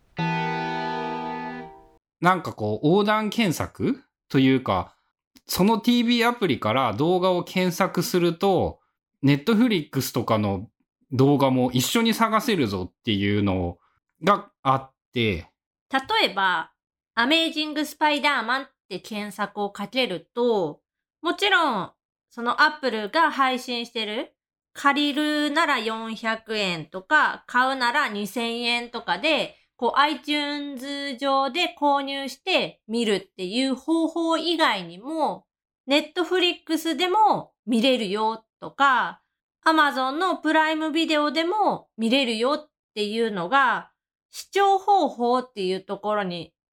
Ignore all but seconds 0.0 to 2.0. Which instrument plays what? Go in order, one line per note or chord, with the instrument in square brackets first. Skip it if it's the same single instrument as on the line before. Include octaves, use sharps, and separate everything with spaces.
[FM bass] E3 [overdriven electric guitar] B3 [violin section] E4 G4 A#4 [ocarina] A5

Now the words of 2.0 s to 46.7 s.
なんかこう横断検索というか、その TV アプリから動画を検索すると、ネットフリックスとかの動画も一緒に探せるぞっていうのがあって、例えば、アメージングスパイダーマンって検索をかけると、もちろん、その Apple が配信してる、借りるなら400円とか、買うなら2000円とかで、こう iTunes 上で購入して見るっていう方法以外にも、Netflix でも見れるよとか、Amazon のプライムビデオでも見れるよっていうのが、視聴方法っていうところに、